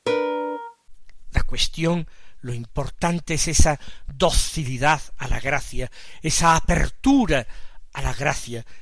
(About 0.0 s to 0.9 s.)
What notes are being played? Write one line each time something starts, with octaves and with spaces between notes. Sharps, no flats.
D4 A#4 B4